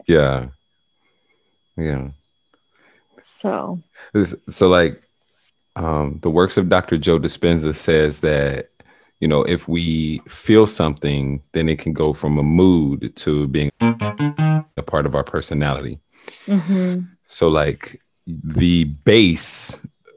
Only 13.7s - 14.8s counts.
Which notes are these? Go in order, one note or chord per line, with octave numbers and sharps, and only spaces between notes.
A#2 A#3
G#2 G#3
D3
D#3